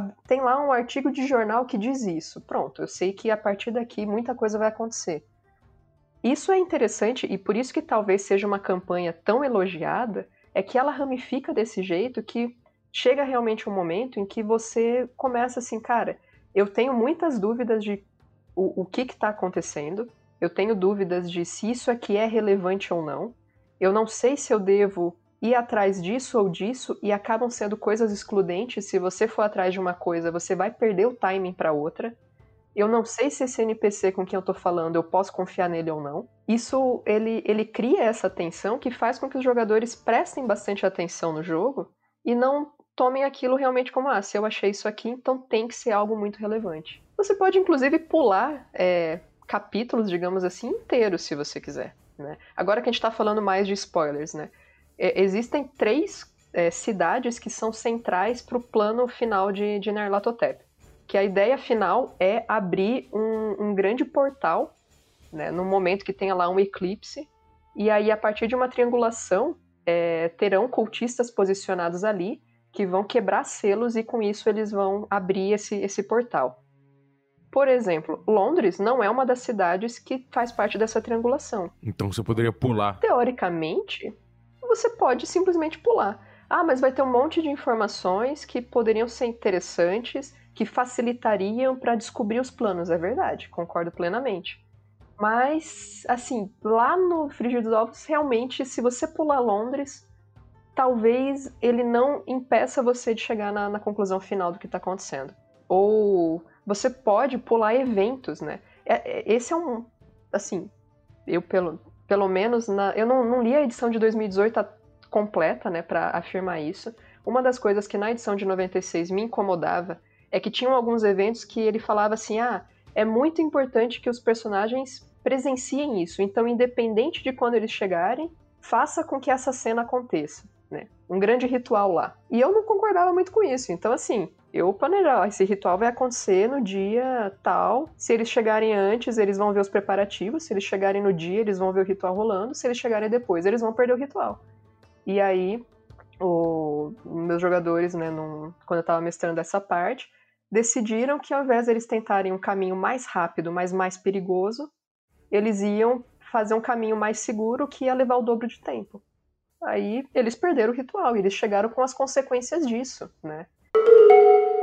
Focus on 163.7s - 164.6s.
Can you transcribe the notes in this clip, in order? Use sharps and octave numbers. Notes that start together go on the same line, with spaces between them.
A4
A#4
G#4
F#5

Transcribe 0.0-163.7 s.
tem lá um artigo de jornal que diz isso. Pronto, eu sei que a partir daqui muita coisa vai acontecer. Isso é interessante e por isso que talvez seja uma campanha tão elogiada, é que ela ramifica desse jeito que chega realmente um momento em que você começa assim, cara, eu tenho muitas dúvidas de o, o que está acontecendo, eu tenho dúvidas de se isso aqui é relevante ou não, eu não sei se eu devo ir atrás disso ou disso e acabam sendo coisas excludentes. Se você for atrás de uma coisa, você vai perder o timing para outra. Eu não sei se esse NPC com quem eu tô falando eu posso confiar nele ou não. Isso ele, ele cria essa tensão que faz com que os jogadores prestem bastante atenção no jogo e não tomem aquilo realmente como ah, se eu achei isso aqui, então tem que ser algo muito relevante. Você pode inclusive pular é, capítulos, digamos assim, inteiros se você quiser. Né? Agora que a gente está falando mais de spoilers, né? É, existem três é, cidades que são centrais para o plano final de, de Nerlatotep. Que a ideia final é abrir um, um grande portal, né, no momento que tenha lá um eclipse, e aí a partir de uma triangulação é, terão cultistas posicionados ali que vão quebrar selos e com isso eles vão abrir esse, esse portal. Por exemplo, Londres não é uma das cidades que faz parte dessa triangulação. Então você poderia pular. Teoricamente, você pode simplesmente pular. Ah, mas vai ter um monte de informações que poderiam ser interessantes, que facilitariam para descobrir os planos. É verdade, concordo plenamente. Mas, assim, lá no Frigir dos Ovos, realmente, se você pular Londres, talvez ele não impeça você de chegar na, na conclusão final do que está acontecendo. Ou você pode pular eventos, né? É, é, esse é um. Assim, eu pelo, pelo menos na, eu não, não li a edição de 2018 completa, né, para afirmar isso. Uma das coisas que na edição de 96 me incomodava é que tinham alguns eventos que ele falava assim: "Ah, é muito importante que os personagens presenciem isso. Então, independente de quando eles chegarem, faça com que essa cena aconteça? Um grande ritual lá". E eu não concordava muito com isso. Então, assim, eu planejava, esse ritual vai acontecer no dia tal. Se eles chegarem antes, eles vão ver os preparativos. Se eles chegarem no dia, eles vão ver o ritual rolando. Se eles chegarem depois, eles vão perder o ritual. E aí, o, meus jogadores, né, num, quando eu tava mestrando essa parte, decidiram que ao invés de tentarem um caminho mais rápido, mas mais perigoso, eles iam fazer um caminho mais seguro que ia levar o dobro de tempo. Aí eles perderam o ritual e eles chegaram com as consequências disso, né?